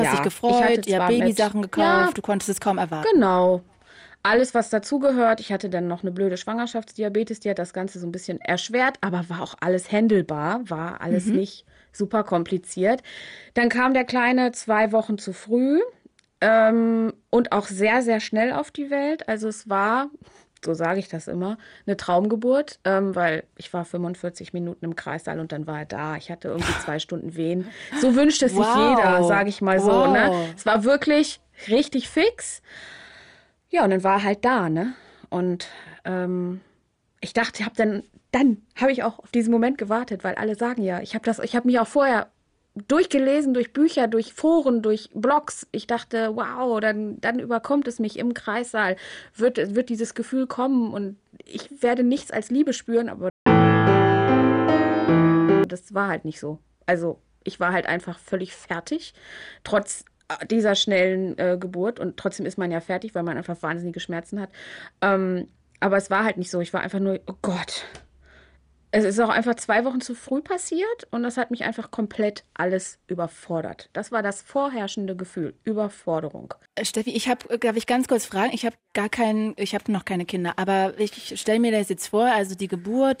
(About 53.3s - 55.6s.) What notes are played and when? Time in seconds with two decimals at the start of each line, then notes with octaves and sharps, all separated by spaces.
53.46 A2 E3
53.87 G3
54.28 C4
54.68 D#4
55.08 E3
55.49 G3